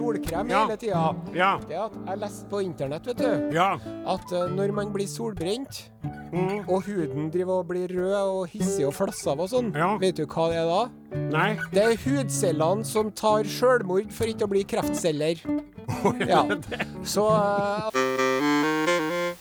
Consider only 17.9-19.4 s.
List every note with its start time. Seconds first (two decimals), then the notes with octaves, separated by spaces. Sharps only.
17.95 C3
18.17 C3
18.40 D3
18.63 D#3
18.87 F3
18.99 D#3
19.10 F3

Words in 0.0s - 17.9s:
solkrem Ja. hele tida, Ja. det er at jeg leste på internett, vet du, Ja. at eh, når man blir solbrent, Mm. og huden driver og blir rød og hissig og flasser av og sånn, Ja. vet du hva det er da? Nei. Det er hudcellene som tar sjølmord for ikke å bli kreftceller. Ja. Så eh,